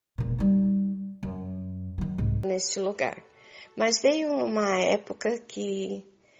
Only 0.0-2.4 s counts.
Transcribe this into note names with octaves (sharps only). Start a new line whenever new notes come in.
E1 A#2
G3 D#4
F#2
D#3 F#3
C2 G#2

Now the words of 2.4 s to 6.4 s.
nesse lugar. Mas veio uma época que